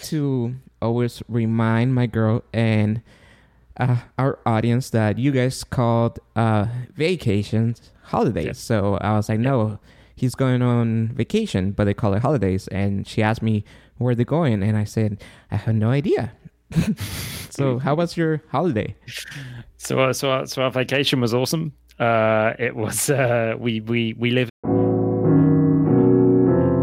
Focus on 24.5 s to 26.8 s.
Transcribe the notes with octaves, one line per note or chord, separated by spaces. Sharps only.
A1 A2 F#3 B3
G#1 F#2 D#3
B1 B2 F#3 A#3 C#4
F2 C3 E3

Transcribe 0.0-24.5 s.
to always remind my girl and uh, our audience that you guys called uh, vacations holidays. So I was like, no, he's going on vacation, but they call it holidays. And she asked me where they're going, and I said, I have no idea. so how was your holiday? So, uh, so, so our vacation was awesome. Uh, it was uh, we we we live